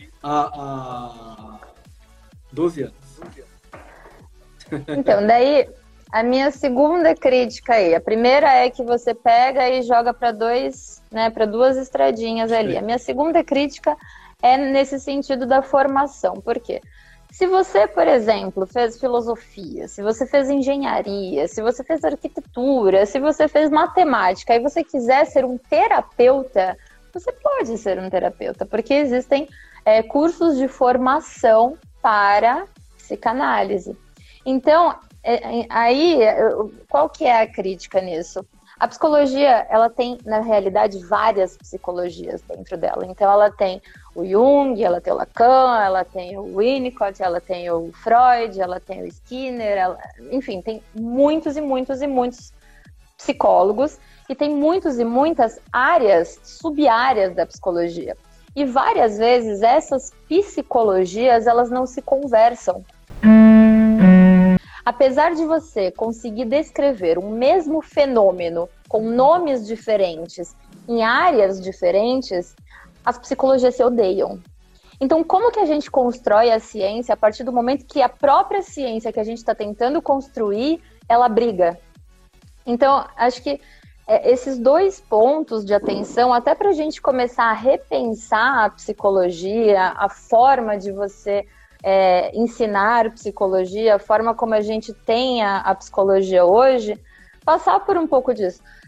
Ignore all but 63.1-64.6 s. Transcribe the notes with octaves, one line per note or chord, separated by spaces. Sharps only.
A3
F#3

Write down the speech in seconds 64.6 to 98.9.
Apesar de você conseguir descrever um mesmo fenômeno com nomes diferentes em áreas diferentes, as psicologias se odeiam. Então, como que a gente constrói a ciência a partir do momento que a própria ciência que a gente está tentando construir, ela briga? Então, acho que é, esses dois pontos de atenção, até para a gente começar a repensar a psicologia, a forma de você é, ensinar psicologia, a forma como a gente tem a, a psicologia hoje, passar por um pouco disso.